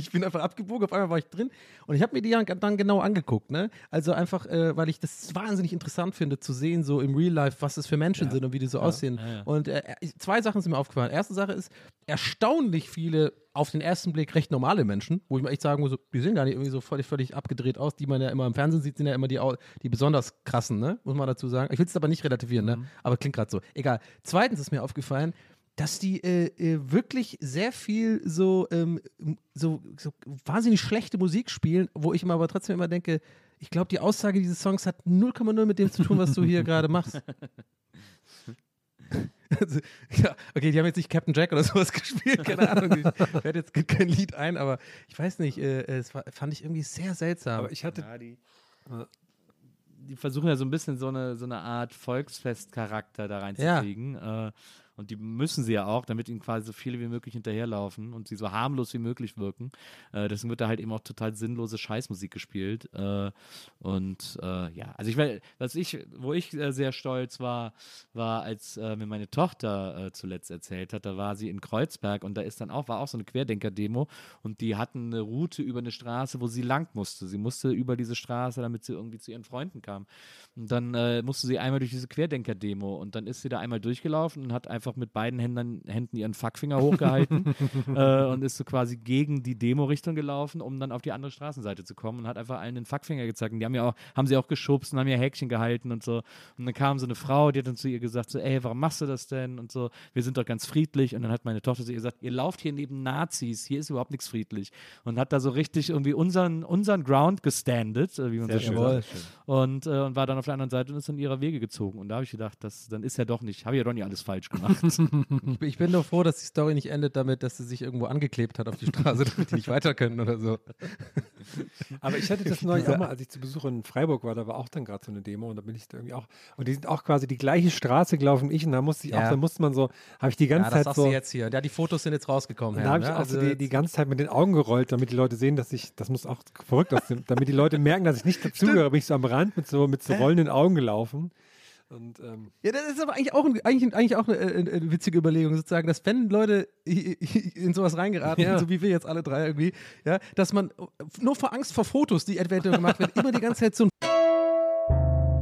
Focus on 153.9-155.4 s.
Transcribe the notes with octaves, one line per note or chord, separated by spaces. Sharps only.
E4 C#5 E5
D#2 C3